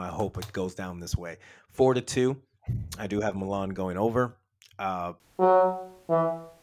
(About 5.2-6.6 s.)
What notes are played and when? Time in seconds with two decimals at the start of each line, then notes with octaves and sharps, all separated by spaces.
5.39 F#3
6.10 E3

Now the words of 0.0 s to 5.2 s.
I hope it goes down this way. Four to two. I do have Milan going over, uh,